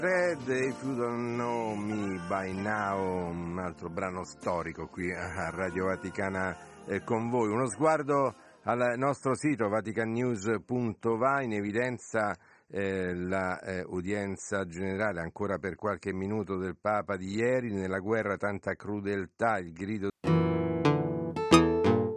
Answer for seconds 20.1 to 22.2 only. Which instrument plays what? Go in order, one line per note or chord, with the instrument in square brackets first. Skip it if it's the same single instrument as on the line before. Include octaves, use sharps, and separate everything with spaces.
[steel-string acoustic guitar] F#2 A#2 E3
[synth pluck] D3
[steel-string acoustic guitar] A4
[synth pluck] E2 E3 D#6
G2 A#2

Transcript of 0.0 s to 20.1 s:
Red, If You Don't Know Me By Now, un altro brano storico qui a Radio Vaticana eh, con voi. Uno sguardo al nostro sito vaticannews.va in evidenza eh, l'udienza generale ancora per qualche minuto del Papa di ieri, nella guerra tanta crudeltà, il grido